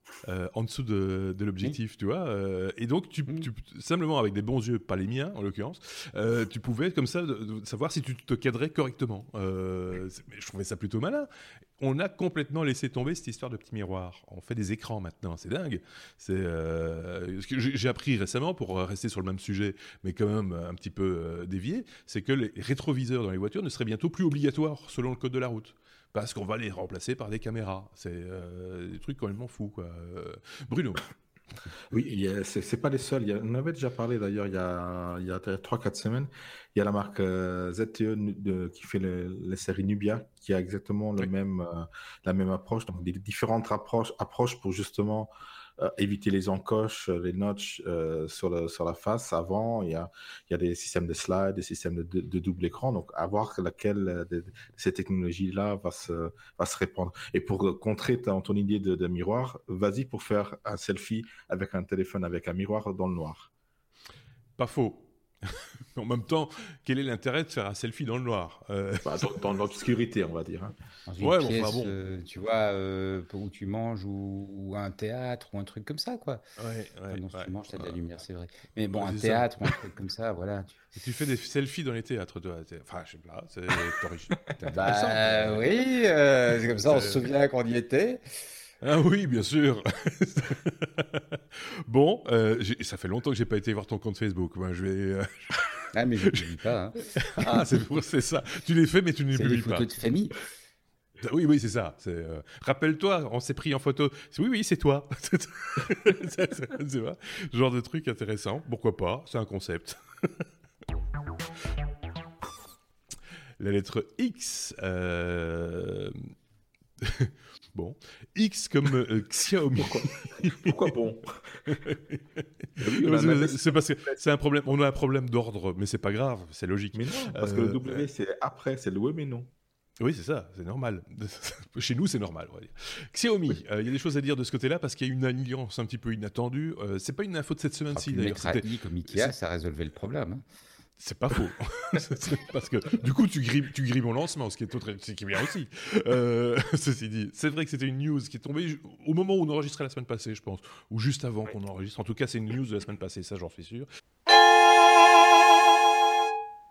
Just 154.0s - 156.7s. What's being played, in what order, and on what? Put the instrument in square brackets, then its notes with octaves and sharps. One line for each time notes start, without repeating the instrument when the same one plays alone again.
[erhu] F4 [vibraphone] A4 G5 [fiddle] G#5